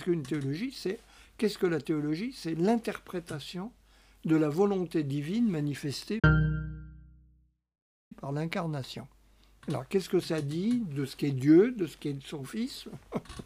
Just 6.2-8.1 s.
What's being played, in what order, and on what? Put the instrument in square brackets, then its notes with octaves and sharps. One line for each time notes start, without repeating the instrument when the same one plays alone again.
[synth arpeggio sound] B1 D#3 F6 G6